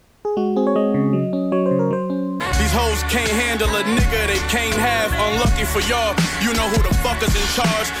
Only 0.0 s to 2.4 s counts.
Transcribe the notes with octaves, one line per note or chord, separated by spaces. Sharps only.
G#4
G#3 F#4
C4 G#4
C#5
G#3 D#5
C#3
F#3
C#4
F#3 C#5
C5
C#3
A#4
F#3 C5
C#4